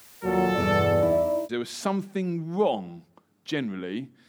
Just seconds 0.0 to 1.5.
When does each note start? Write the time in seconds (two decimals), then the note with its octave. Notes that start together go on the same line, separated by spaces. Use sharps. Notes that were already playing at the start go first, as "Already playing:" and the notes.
0.24 D#2 A#2 F#3 A4
0.56 E2 G2 B2 D5
0.99 D#4 E4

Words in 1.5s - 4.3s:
There was something wrong, generally,